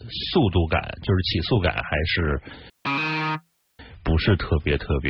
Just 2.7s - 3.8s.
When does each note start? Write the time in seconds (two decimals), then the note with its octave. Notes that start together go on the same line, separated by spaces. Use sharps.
2.86 C#3
2.97 D#3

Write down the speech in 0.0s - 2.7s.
速度感，就是起速感还是。